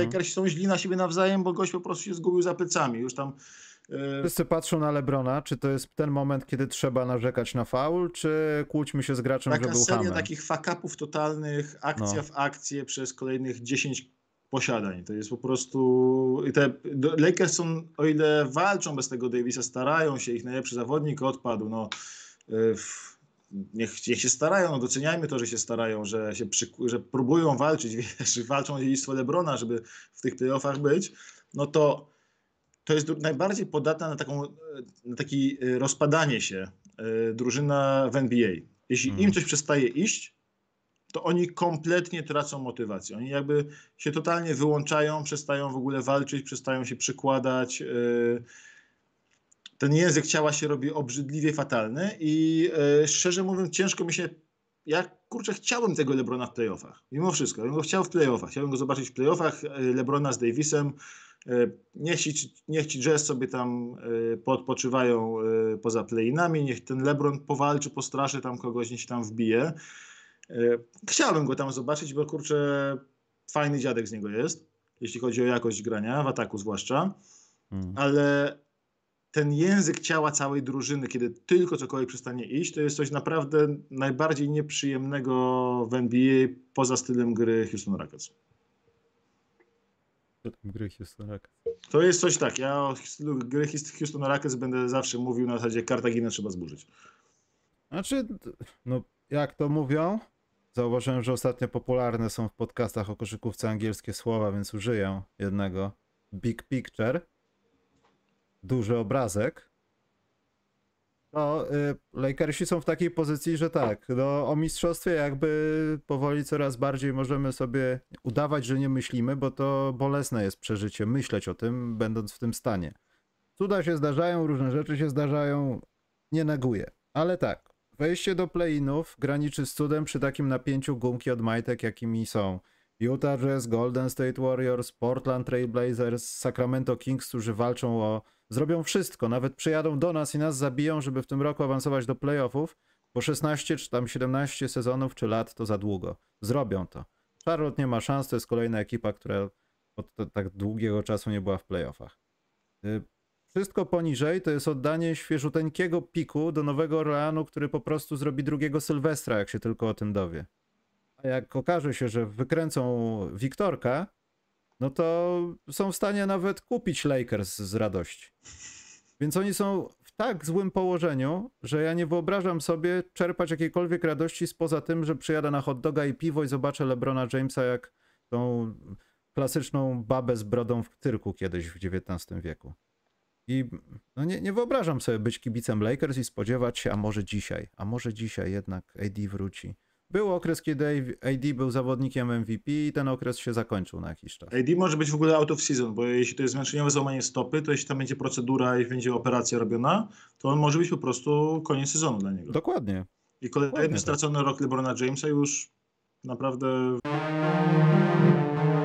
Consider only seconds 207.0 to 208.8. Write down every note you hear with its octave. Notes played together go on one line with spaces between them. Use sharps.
D3
D#3
F3
D#3
G3
F3
C3
D3
D#3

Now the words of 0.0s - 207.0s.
Lakers są źli na siebie nawzajem, bo gość po prostu się zgubił za plecami. Już tam y, Wszyscy patrzą na Lebrona, czy to jest ten moment, kiedy trzeba narzekać na faul, czy kłóćmy się z graczem, że taka był seria hamem. takich fuck-upów totalnych, akcja No. w akcję przez kolejnych 10 posiadań. To jest po prostu... I te Lakers są, o ile walczą bez tego Davisa, starają się, ich najlepszy zawodnik odpadł, no y, niech, niech się starają, no doceniajmy to, że się starają, że, się przy, że próbują walczyć, wiesz, walczą o dziedzictwo Lebrona, żeby w tych playoffach być, no to to jest najbardziej podatna na, taką, na taki e, rozpadanie się e, drużyna w NBA. Jeśli Mhm. im coś przestaje iść, to oni kompletnie tracą motywację. Oni jakby się totalnie wyłączają, przestają w ogóle walczyć, przestają się przykładać. e, Ten język ciała się robi obrzydliwie fatalny i e, szczerze mówiąc ciężko mi się ja kurczę chciałbym tego Lebrona w playoffach. Mimo wszystko. Ja bym go chciał w playoffach. Chciałbym go zobaczyć w playoffach. e, Lebrona z Davisem. Niech ci, niech ci Jazz sobie tam poodpoczywają e, poza playinami. Niech ten Lebron powalczy, postraszy tam kogoś, niech się tam wbije. E, Chciałbym go tam zobaczyć, bo kurczę fajny dziadek z niego jest. Jeśli chodzi o jakość grania, w ataku zwłaszcza. Mm. Ale ten język ciała całej drużyny, kiedy tylko cokolwiek przestanie iść, to jest coś naprawdę najbardziej nieprzyjemnego w NBA poza stylem gry Houston Rockets. Gry Houston Rockets. To jest coś tak, ja o stylu gry Houston Rockets będę zawsze mówił na zasadzie Kartaginę trzeba zburzyć. Znaczy, no jak to mówią, zauważyłem, że ostatnio popularne są w podcastach o koszykówce angielskie słowa, więc użyję jednego. Big picture, duży obrazek. To y, Lakersi są w takiej pozycji, że tak, no, o mistrzostwie jakby powoli coraz bardziej możemy sobie udawać, że nie myślimy, bo to bolesne jest przeżycie, myśleć o tym, będąc w tym stanie. Cuda się zdarzają, różne rzeczy się zdarzają, nie neguję. Ale tak, wejście do play-inów graniczy z cudem przy takim napięciu gumki od majtek, jakimi są Utah Jazz, Golden State Warriors, Portland Trail Blazers, Sacramento Kings, którzy walczą o... Zrobią wszystko, nawet przyjadą do nas i nas zabiją, żeby w tym roku awansować do playoffów, bo 16 czy tam 17 sezonów czy lat to za długo. Zrobią to. Charlotte nie ma szans, to jest kolejna ekipa, która od tak długiego czasu nie była w playoffach. Wszystko poniżej to jest oddanie świeżuteńkiego piku do Nowego Orleanu, który po prostu zrobi drugiego Sylwestra, jak się tylko o tym dowie. A jak okaże się, że wykręcą Wiktorka, no to są w stanie nawet kupić Lakers z radości. Więc oni są w tak złym położeniu, że ja nie wyobrażam sobie czerpać jakiejkolwiek radości spoza tym, że przyjadę na hot doga i piwo i zobaczę LeBrona Jamesa jak tą klasyczną babę z brodą w cyrku kiedyś w XIX wieku. I no nie, nie wyobrażam sobie być kibicem Lakers i spodziewać się, a może dzisiaj, a może dzisiaj jednak AD wróci. Był okres, kiedy AD był zawodnikiem MVP i ten okres się zakończył na jakiś czas. AD może być w ogóle out of season, bo jeśli to jest zmęczeniowe złamanie stopy, to jeśli tam będzie procedura i będzie operacja robiona, to on może być po prostu koniec sezonu dla niego. Dokładnie. I kolejny Dokładnie tak. stracony rok LeBrona Jamesa już naprawdę...